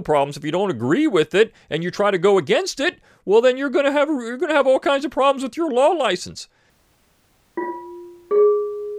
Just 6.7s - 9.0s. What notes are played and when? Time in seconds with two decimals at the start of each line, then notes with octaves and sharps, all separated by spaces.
7.57 F4
8.31 G#4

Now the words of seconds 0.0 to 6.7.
problems if you don't agree with it, and you try to go against it. Well, then you're going to have you're going to have all kinds of problems with your law license."